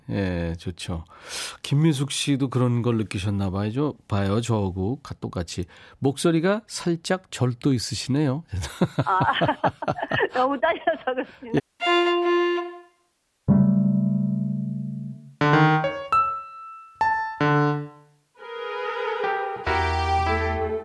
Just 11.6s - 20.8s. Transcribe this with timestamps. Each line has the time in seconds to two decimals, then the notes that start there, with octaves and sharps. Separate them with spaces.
11.81 F4 F5
12.23 F4
13.48 C#3 F#3 G3 A3
15.41 D3
15.53 D#3
15.84 C#5
16.12 E6
17.01 A5
17.41 D3
18.39 G#4 A#4 B4
19.24 G4
19.67 E2 E4 F#4 G4 A#4
20.26 A3 E4 A4